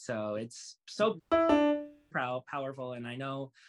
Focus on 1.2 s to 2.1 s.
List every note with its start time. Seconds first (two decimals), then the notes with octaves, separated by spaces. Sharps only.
1.31 E4
1.49 D4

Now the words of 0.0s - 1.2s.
So it's so mm-hmm.